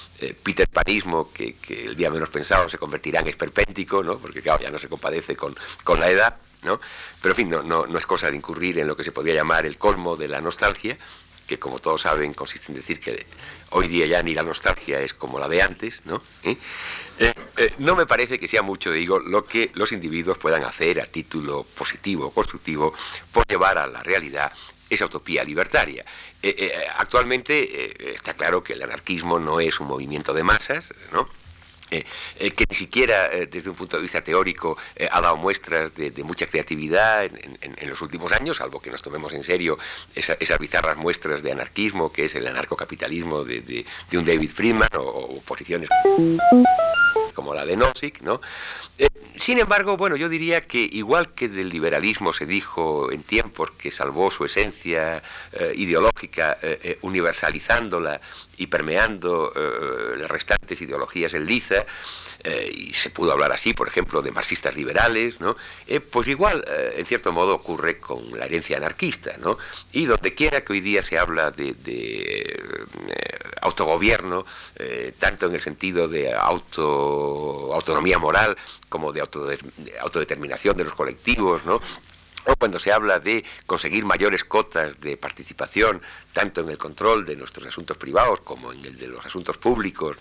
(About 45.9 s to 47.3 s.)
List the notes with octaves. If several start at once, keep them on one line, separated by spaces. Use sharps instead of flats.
F#5
G4
E3
F5
B3
F#5
E5
F6
A4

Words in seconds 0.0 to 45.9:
eh, Peter Panismo que, el día menos pensado se convertirá en esperpéntico, ¿no? porque claro, ya no se compadece con, con la edad, ¿no? pero en fin, no, no, no, es cosa de incurrir en lo que se podría llamar el colmo de la nostalgia, que como todos saben consiste en decir que hoy día ya ni la nostalgia es como la de antes, ¿no? ¿Eh? no me parece que sea mucho, digo, lo que los individuos puedan hacer a título positivo o constructivo por llevar a la realidad esa utopía libertaria. Eh, eh, actualmente eh, está claro que el anarquismo no es un movimiento de masas, ¿no? Eh, eh, que ni siquiera eh, desde un punto de vista teórico ha dado muestras de, mucha creatividad en, los últimos años, salvo que nos tomemos en serio esas bizarras muestras de anarquismo que es el anarcocapitalismo de, un David Friedman o, posiciones